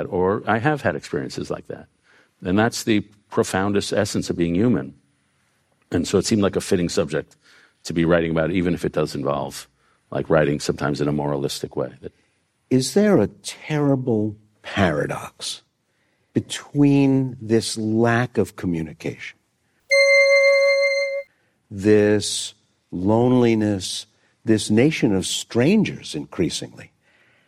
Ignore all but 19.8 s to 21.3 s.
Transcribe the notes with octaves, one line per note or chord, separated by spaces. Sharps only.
C#5 C7